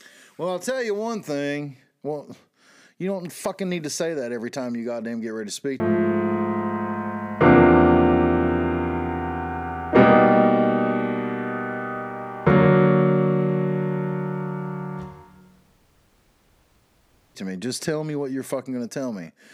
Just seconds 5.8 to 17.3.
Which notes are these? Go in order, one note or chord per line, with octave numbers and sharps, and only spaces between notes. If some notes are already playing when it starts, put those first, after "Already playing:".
Already playing: G#2 F3 A3
E2 C3 F3 A#3 D4
B2 G3 A#3 D#4
D3 F#3 A#3